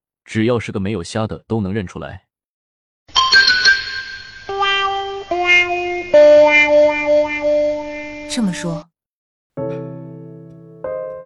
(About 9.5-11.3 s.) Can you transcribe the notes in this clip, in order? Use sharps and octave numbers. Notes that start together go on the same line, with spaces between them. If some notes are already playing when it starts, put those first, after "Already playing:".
C3 E3 A4 C#5
C5 D#5